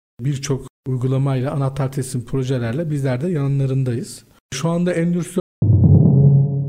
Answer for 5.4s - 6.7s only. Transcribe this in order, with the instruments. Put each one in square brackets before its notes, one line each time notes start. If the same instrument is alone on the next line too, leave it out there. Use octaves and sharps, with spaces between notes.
[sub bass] G2
G2
C#3
C3
C#3